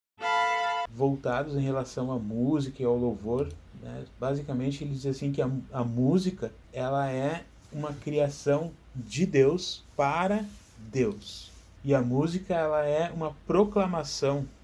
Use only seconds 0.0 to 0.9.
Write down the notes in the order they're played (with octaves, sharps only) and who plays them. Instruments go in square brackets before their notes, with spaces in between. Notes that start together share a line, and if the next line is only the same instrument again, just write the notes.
[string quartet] A4 F5 A5 B5